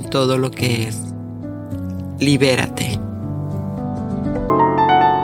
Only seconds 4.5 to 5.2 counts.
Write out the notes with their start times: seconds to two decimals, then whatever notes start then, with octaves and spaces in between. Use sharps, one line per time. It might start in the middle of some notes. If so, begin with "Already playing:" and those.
Already playing: F#2 C#3 A3 C4 D#4 C6
4.59 A#5
4.78 A5
4.89 F#5
5.01 A5